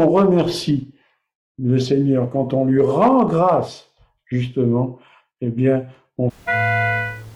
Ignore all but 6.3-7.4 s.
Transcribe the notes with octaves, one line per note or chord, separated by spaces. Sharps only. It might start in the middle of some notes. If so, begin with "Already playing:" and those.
A2 B4 F5